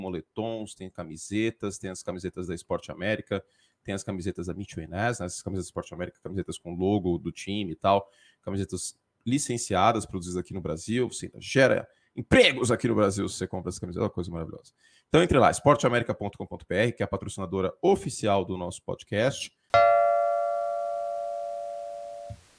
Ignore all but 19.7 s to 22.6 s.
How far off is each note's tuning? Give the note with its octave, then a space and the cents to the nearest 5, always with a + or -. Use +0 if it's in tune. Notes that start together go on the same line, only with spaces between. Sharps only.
D5 -30 F5 -30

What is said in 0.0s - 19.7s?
moletons, tem camisetas, tem as camisetas da Esporte América, tem as camisetas da Mitchell Ness, né? essas camisetas da Esporte América, camisetas com logo do time e tal, camisetas licenciadas, produzidas aqui no Brasil, você gera empregos aqui no Brasil se você compra essa camiseta, é uma coisa maravilhosa. Então entre lá, esporteamerica.com.br, que é a patrocinadora oficial do nosso podcast.